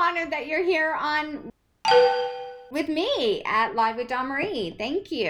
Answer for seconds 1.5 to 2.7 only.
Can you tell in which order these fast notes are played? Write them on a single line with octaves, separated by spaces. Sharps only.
A5 G5 B4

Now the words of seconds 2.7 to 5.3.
with me at Live with Dawn Marie. Thank you.